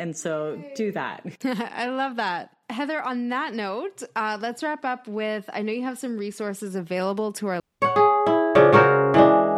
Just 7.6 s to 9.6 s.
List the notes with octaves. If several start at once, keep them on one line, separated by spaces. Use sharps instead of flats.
C#5 F#5
G#4
E4
C#3 F3 D4
C#3 F#4 A#4 C5
E3 G#3 D4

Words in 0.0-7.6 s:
And so do that. I love that. Heather, on that note, uh, let's wrap up with I know you have some resources available to our